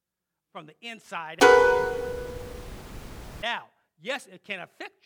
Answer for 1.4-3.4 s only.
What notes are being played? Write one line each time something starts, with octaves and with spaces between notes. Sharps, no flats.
F#4 G#4 A#4 B4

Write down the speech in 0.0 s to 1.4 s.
from the inside